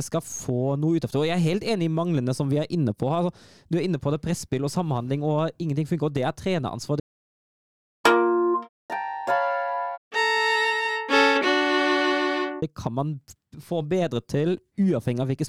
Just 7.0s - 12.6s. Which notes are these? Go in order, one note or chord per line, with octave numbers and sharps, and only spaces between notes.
A#3 F4
G5 A5 A#5
C#5 F5 A5 B5
A4 A#5
C#4 A4
D4 F#4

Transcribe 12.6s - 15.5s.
Det kan man få bedre til, uavhengig av hvilke